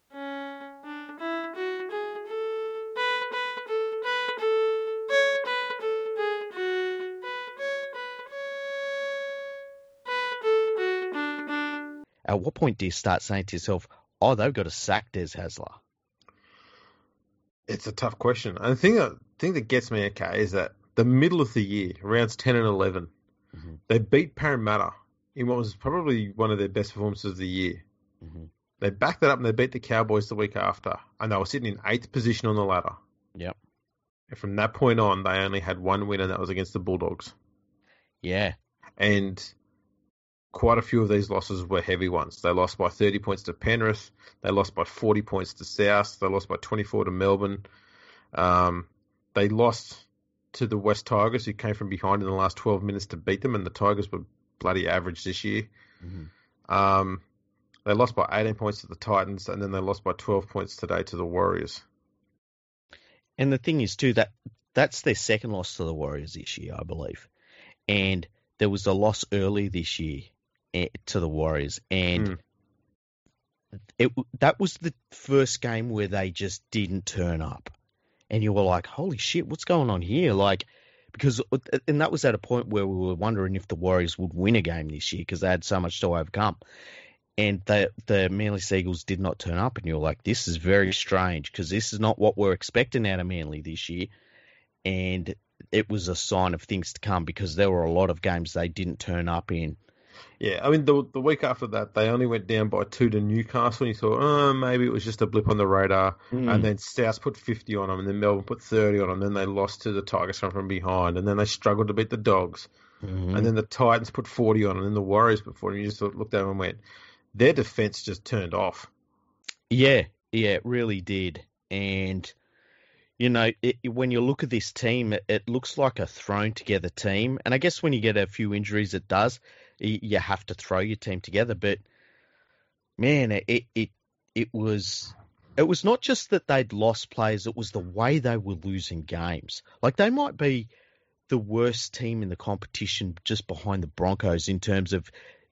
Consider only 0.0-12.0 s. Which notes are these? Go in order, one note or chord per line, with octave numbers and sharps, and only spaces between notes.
C#4
D4
E4
F#4
G#4
A4
B4
B4
A4
B4
A4
C#5
B4
A4
G#4
F#4
B4
C#5
B4
C#5
B4
A4
F#4
D4
D4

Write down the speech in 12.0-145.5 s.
At what point do you start saying to yourself, "Oh, they've got to sack Des Hasler"? It's a tough question. And the thing that thing that gets me okay is that the middle of the year, rounds ten and 11 Mhm. they beat Parramatta in what was probably one of their best performances of the year. Mhm. They backed that up and they beat the Cowboys the week after, and they were sitting in eighth position on the ladder. Yep. And from that point on, they only had one win, and that was against the Bulldogs. Yeah. And quite a few of these losses were heavy ones. They lost by 30 points to Penrith. They lost by 40 points to South. They lost by 24 to Melbourne. Um, they lost to the West Tigers, who came from behind in the last 12 minutes to beat them, and the Tigers were bloody average this year. Mhm. Um, they lost by 18 points to the Titans, and then they lost by 12 points today to the Warriors. And the thing is, too, that that's their second loss to the Warriors this year, I believe. And there was a loss early this year eh, to the Warriors, and Mm. it that was the first game where they just didn't turn up, and you were like, "Holy shit, what's going on here?" Like, because uh, and that was at a point where we were wondering if the Warriors would win a game this year because they had so much to overcome. And the the Manly Seagulls did not turn up, and you're like, "This is very strange because this is not what we're expecting out of Manly this year." And it was a sign of things to come because there were a lot of games they didn't turn up in. Yeah, I mean, the the week after that, they only went down by two to Newcastle, and you thought, oh, maybe it was just a blip on the radar. Mm. And then South put 50 on them, and then Melbourne put 30 on them. And then they lost to the Tigers from, from behind, and then they struggled to beat the Dogs. Mhm. And then the Titans put 40 on, them, and then the Warriors put 40. And you just sort of looked at them and went, their defense just turned off. Yeah, yeah, it really did. And you know, it, when you look at this team, it, it looks like a thrown together team. And I guess when you get a few injuries, it does. You have to throw your team together. But man, it it it was it was not just that they'd lost players; it was the way they were losing games. Like they might be the worst team in the competition, just behind the Broncos in terms of